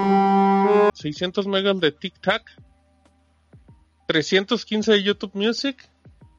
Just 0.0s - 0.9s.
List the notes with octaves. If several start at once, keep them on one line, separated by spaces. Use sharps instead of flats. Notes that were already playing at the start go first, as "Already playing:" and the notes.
Already playing: G3
G#3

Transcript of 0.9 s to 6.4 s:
600 megas de TikTok. 315 de YouTube Music.